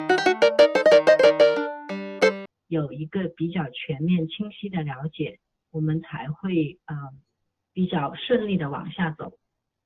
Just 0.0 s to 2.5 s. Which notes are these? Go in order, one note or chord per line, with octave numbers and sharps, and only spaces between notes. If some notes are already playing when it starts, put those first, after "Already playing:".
Already playing: D#3
F#4
G4
A3 F#4
A#4 D5
D#4 A#4 D5
A4 C5
D#5
D#3 A#4 D5
C5 D#5
C5
D#3 A#4 D5
A#4 D5
D4
G3
G3 A4 C5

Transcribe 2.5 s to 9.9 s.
有一个比较全面清晰的了解，我们才会啊。比较顺利的往下走。